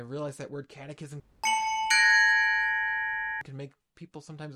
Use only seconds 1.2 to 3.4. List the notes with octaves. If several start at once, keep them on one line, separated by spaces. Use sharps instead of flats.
A5 C#7 F#7
F#6 G#6 A#6 C#7 D7 F#7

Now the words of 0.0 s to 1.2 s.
realize that word catechism